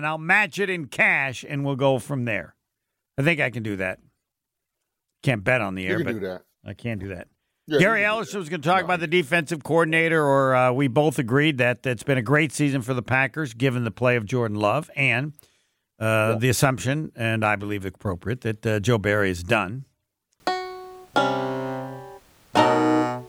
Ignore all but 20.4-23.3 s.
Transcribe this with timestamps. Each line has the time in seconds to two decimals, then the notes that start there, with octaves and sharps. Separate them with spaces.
20.47 F#4
21.16 C3 G3 C#4
22.55 B2 D#4 F#4 A4 A#4 D#5